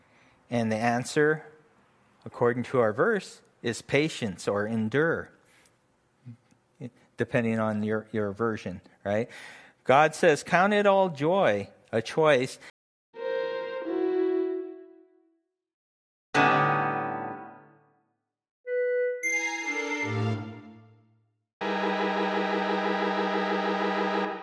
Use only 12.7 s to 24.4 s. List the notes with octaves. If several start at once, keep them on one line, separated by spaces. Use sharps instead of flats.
A#4 C5
E4 F#4
A2 D3 G3 B3 C#4 D#4
B4
E4 G#5 A#5 C7
D4 A4 A#4
A2 G4 F5
G3 D#4 E4 G#4 A#4 B4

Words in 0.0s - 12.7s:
And the answer, according to our verse, is patience or endure, depending on your, your version, right? God says, Count it all joy, a choice.